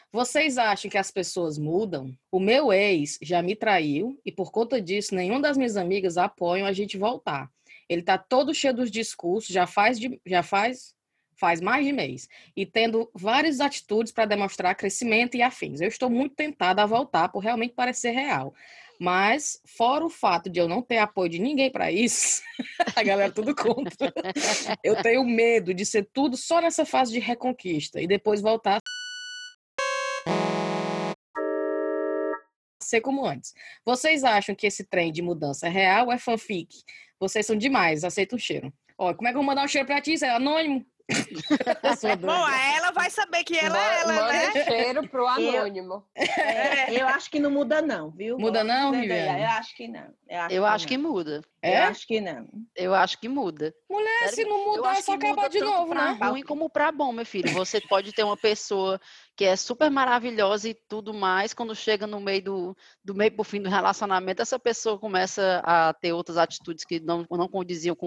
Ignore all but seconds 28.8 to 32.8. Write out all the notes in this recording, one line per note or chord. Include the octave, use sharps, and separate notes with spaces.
F#6
C5 C#5 C7
E3 F#3 G#3
D#4 G4 A4 C#5 D#5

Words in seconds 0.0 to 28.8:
Vocês acham que as pessoas mudam? O meu ex já me traiu e por conta disso, nenhuma das minhas amigas apoiam a gente voltar. Ele tá todo cheio dos discursos, já faz, de, já faz faz mais de mês, e tendo várias atitudes para demonstrar crescimento e afins. Eu estou muito tentada a voltar por realmente parecer real. Mas, fora o fato de eu não ter apoio de ninguém para isso, a galera tudo contra. eu tenho medo de ser tudo só nessa fase de reconquista e depois voltar a